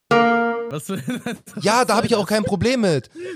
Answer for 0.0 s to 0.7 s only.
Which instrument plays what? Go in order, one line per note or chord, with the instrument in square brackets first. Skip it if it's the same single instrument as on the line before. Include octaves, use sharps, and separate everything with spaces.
[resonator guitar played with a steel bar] A#3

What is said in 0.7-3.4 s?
Was Ja, da habe ich auch kein Problem mit.